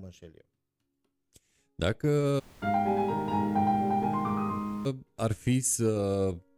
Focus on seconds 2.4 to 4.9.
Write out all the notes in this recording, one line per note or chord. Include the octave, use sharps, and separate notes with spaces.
G#2 F5
G5
G3 G#5
G#5
D#3 A#5
A#5
G#2 G#5
G#2 G5
G5
G3
G5
D#3 G#5
C6
G#2 D6
D#6
G#2 C6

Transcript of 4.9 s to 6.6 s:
ar fi să